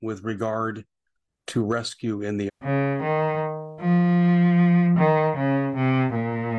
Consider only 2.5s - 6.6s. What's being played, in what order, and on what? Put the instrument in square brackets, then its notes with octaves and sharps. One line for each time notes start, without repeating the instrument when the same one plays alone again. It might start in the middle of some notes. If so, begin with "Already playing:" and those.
[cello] C#3
D#3
F3
D#3
C#3
C3
A#2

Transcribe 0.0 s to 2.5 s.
with regard to rescue in the